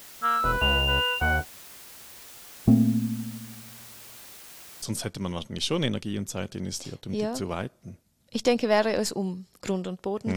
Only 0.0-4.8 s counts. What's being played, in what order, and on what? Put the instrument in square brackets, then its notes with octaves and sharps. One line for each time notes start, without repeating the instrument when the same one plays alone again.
[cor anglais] A#3 [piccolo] E6
[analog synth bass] E1 [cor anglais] B4
[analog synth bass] C#2 [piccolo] F7
[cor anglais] B4
[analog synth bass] D#2 [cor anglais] F#5
[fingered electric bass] A#2 A3 A#3 C4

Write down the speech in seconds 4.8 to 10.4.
Sonst hätte man wahrscheinlich schon Energie und Zeit investiert, um ja. die zu weiten. Ich denke, wäre es um Grund und Boden mhm.